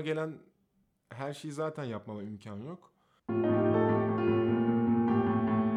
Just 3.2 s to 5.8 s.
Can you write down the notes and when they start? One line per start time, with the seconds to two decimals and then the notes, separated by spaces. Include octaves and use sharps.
3.29 A2 F4
3.44 D#4
3.49 A2 G4
3.58 F4
3.69 A2 A4
3.89 A2 G4
4.09 A2
4.18 F4
4.27 A2
4.48 A#2
4.67 A#2
4.87 A#2
5.08 A2 G4
5.27 A2
5.47 A2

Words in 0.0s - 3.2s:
gelen her şeyi zaten yapmama imkan yok.